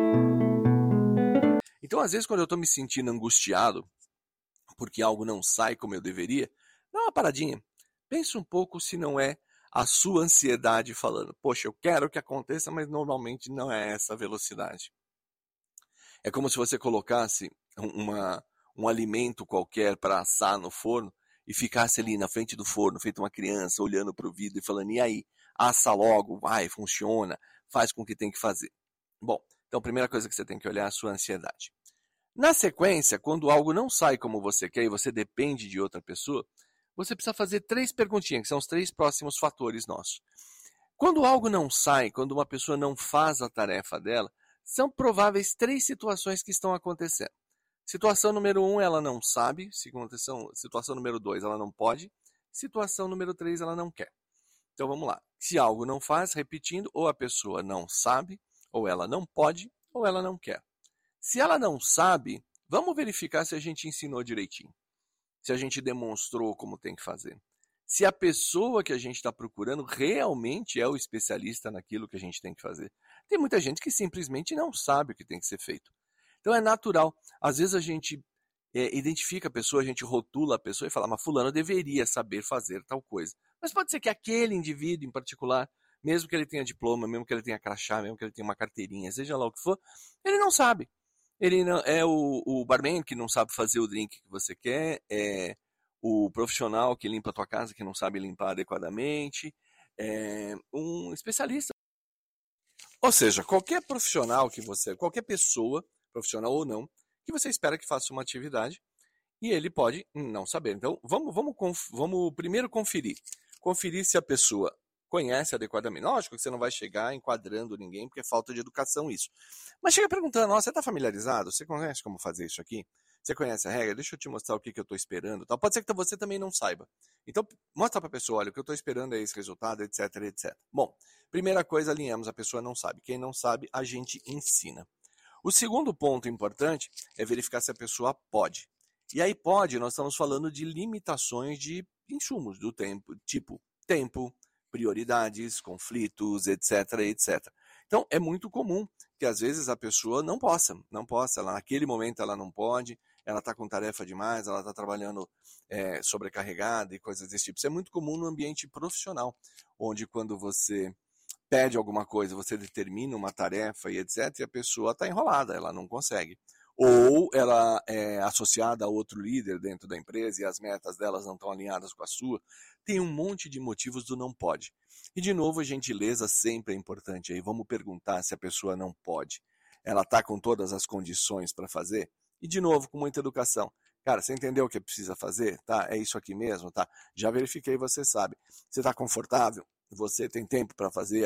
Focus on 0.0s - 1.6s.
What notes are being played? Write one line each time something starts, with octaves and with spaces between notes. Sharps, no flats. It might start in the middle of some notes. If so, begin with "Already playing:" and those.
Already playing: A3 E4
B2
A3
B2
G#3
B3
C#4
A3 D4